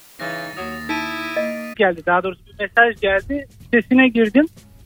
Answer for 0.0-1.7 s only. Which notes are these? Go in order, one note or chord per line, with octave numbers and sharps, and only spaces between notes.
C#3 E3 D#4 A6 A#6
D#2 F#3 D#6
D#4 E4 B6 D7 D#7
A#3 D#5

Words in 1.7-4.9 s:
geldi daha doğrusu bir mesaj geldi. Sitesine girdim.